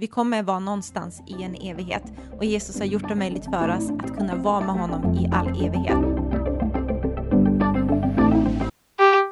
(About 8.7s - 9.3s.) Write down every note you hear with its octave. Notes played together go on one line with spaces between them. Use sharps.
G4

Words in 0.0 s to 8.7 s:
Vi kommer vara någonstans i en evighet och Jesus har gjort det möjligt för oss att kunna vara med honom i all evighet.